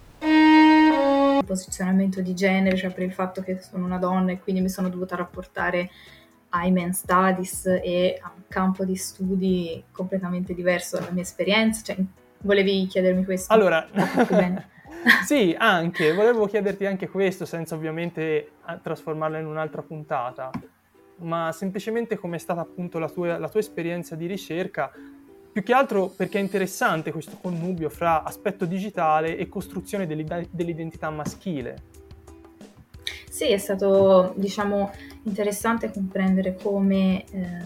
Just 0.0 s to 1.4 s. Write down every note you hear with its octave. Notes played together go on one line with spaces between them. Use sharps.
D#4
C#4